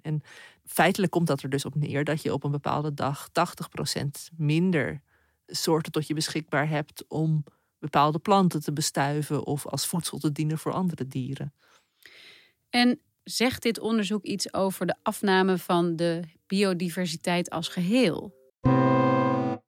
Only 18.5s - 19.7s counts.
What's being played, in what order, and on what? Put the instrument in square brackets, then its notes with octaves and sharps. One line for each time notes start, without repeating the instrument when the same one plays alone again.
[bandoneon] A2 B3 [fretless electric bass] C3 [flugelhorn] C5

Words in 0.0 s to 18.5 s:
En feitelijk komt dat er dus op neer dat je op een bepaalde dag 80% minder soorten tot je beschikbaar hebt om bepaalde planten te bestuiven of als voedsel te dienen voor andere dieren. En zegt dit onderzoek iets over de afname van de biodiversiteit als geheel?